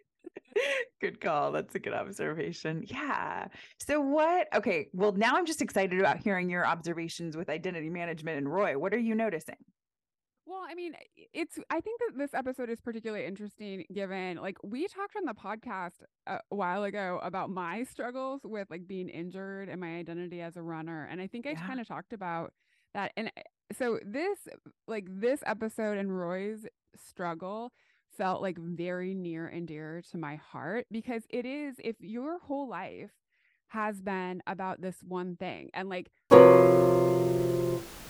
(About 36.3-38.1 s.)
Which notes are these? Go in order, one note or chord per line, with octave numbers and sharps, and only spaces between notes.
C3 F3 F#4 A#4 B4 C#5